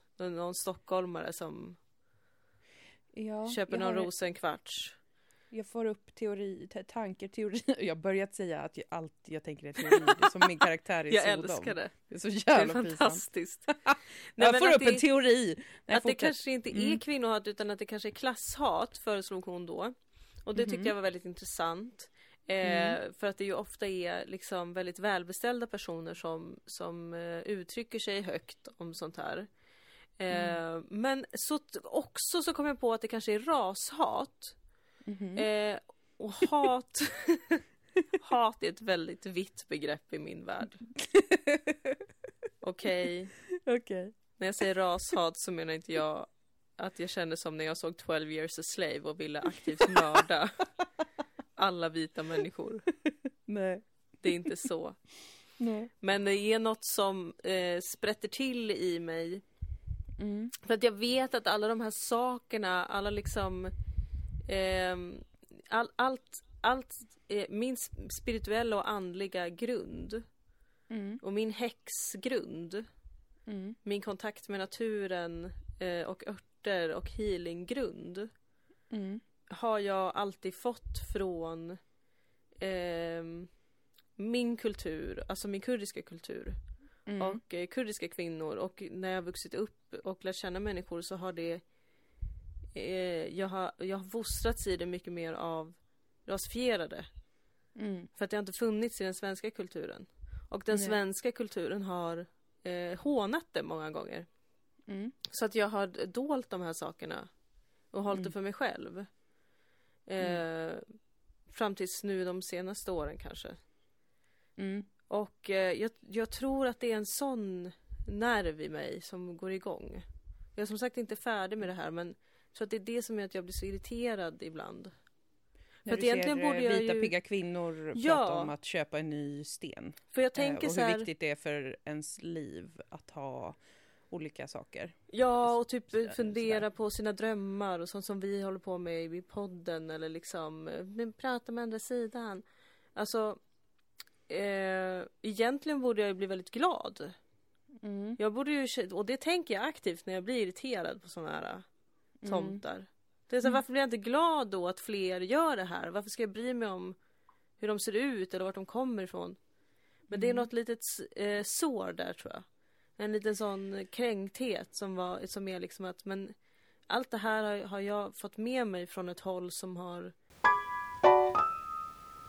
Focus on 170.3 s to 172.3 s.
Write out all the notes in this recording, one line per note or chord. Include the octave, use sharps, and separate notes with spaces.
B5 D6 G#6
F#4 D5 A5 B5
D#6 E6